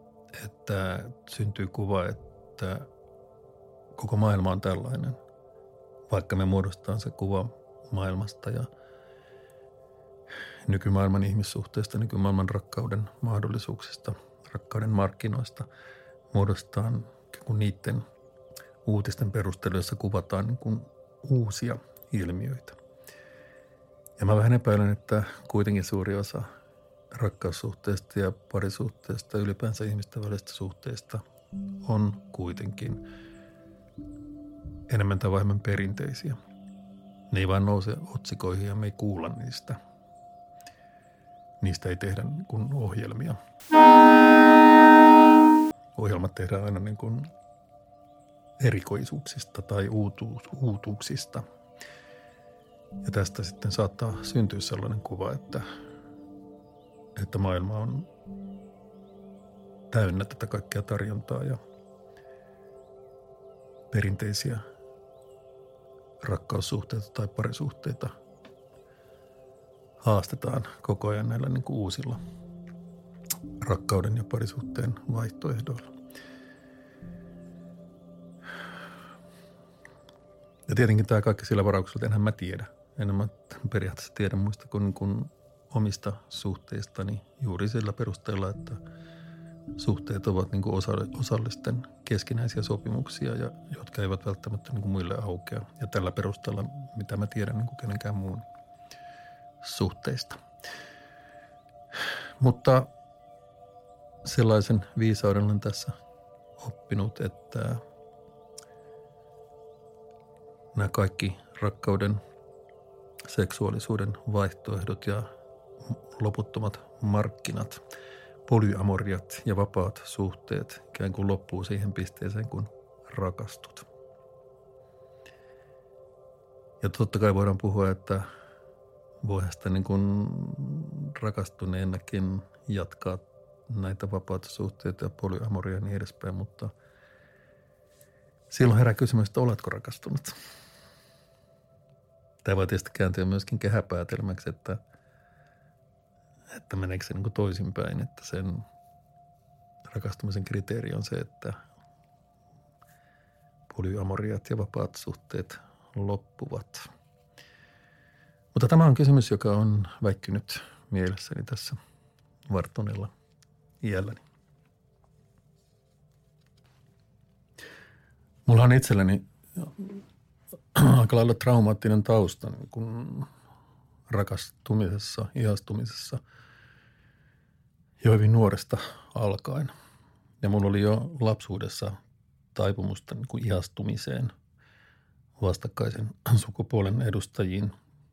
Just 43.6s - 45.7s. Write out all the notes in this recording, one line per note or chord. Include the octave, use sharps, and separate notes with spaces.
G#3 B3 C4 D#4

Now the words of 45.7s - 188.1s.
Ohjelmat tehdään aina niin kuin erikoisuuksista tai uutuus, uutuuksista. Ja tästä sitten saattaa syntyä sellainen kuva, että, että maailma on täynnä tätä kaikkea tarjontaa ja perinteisiä rakkaussuhteita tai parisuhteita haastetaan koko ajan näillä niin kuin uusilla rakkauden ja parisuhteen vaihtoehdoilla. Ja tietenkin tämä kaikki sillä varauksella, enhän mä tiedä. En mä periaatteessa tiedä muista kuin, kuin omista suhteistani juuri sillä perusteella, että– suhteet ovat niin kuin osallisten keskinäisiä sopimuksia, ja, jotka eivät välttämättä niin kuin muille aukea. Ja tällä perusteella, mitä mä tiedän niin kuin kenenkään muun suhteista. Mutta sellaisen viisauden olen tässä oppinut, että nämä kaikki rakkauden, seksuaalisuuden vaihtoehdot ja loputtomat markkinat– polyamoriat ja vapaat suhteet ikään kuin loppuu siihen pisteeseen, kun rakastut. Ja totta kai voidaan puhua, että voihan sitä niin kuin rakastuneenakin jatkaa näitä vapaata suhteita ja polyamoria ja niin edespäin, mutta silloin herää kysymys, että oletko rakastunut? Tämä voi tietysti kääntyä myöskin kehäpäätelmäksi, että, että meneekö se niin toisinpäin, että sen rakastumisen kriteeri on se, että polyamoriat ja vapaat suhteet loppuvat. Mutta tämä on kysymys, joka on väikkynyt mielessäni tässä varttuneella iälläni. Mulla on itselleni aika lailla traumaattinen tausta niin kun rakastumisessa, ihastumisessa jo hyvin nuoresta alkaen. Ja mulla oli jo lapsuudessa taipumusta niin kuin ihastumiseen vastakkaisen sukupuolen edustajiin.